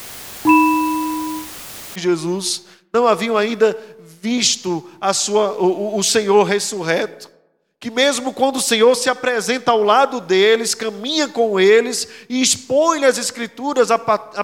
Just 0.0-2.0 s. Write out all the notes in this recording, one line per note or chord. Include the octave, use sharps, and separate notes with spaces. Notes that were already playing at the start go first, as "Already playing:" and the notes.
D#4 B5 E7